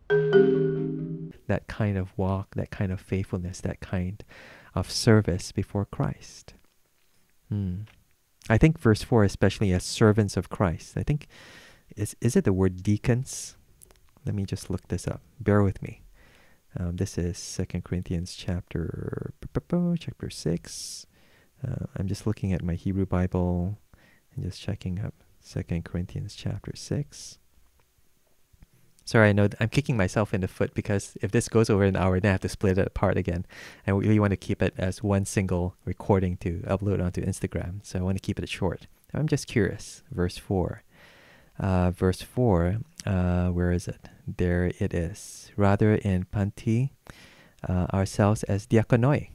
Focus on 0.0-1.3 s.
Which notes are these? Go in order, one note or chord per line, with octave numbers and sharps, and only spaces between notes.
D#3 G#4
G3 C4 D#4 G4
D#3
G3 C4 D#4
E3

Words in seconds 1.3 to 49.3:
that kind of walk, that kind of faithfulness, that kind of service before Christ. Hmm. I think verse 4 especially as servants of Christ. I think is is it the word deacons? Let me just look this up. Bear with me. Um, this is Second Corinthians chapter chapter six. Uh, I'm just looking at my Hebrew Bible and just checking up Second Corinthians chapter six. Sorry, I know I'm kicking myself in the foot because if this goes over an hour, then I have to split it apart again. And we really want to keep it as one single recording to upload onto Instagram. So I want to keep it short. I'm just curious. Verse 4. Uh, verse 4, uh, where is it? There it is. Rather in Panti, uh, ourselves as diakonoi.